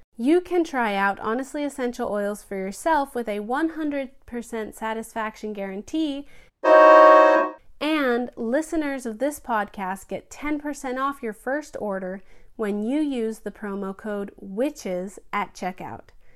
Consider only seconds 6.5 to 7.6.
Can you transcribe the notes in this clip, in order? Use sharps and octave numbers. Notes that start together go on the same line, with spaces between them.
D#4 E4 F#4 C5 C#5 D#5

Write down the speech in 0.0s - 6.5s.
You can try out Honestly Essential Oils for yourself with a 100% satisfaction guarantee,